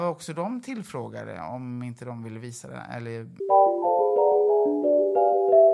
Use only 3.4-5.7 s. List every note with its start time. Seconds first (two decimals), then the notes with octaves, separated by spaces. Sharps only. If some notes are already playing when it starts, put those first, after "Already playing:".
Already playing: G4
3.49 A#4 D5 G5 B5
3.66 F4
3.82 A4 C5 F5 A5
3.99 G#4
4.16 B4 D5 F#5 A#5
4.32 G#4
4.48 B4 E5 G#5
4.65 D4
4.82 F#4 B4 D5
4.98 G4
5.15 B4 D5 F5 G#5
5.32 G4
5.48 B4 E5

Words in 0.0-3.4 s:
var också de tillfrågade om inte de ville visa den eller